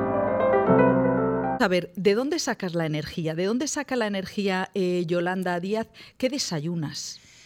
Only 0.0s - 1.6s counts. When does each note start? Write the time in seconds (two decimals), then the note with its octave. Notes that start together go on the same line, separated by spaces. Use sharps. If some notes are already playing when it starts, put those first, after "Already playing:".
Already playing: A1 G2 E3 G3 C4
0.14 D5
0.27 C5
0.40 C5
0.53 G4
0.65 C2 C3 F#3 C4 A4
0.79 B4
0.91 C5
1.04 B4
1.17 A4
1.44 G5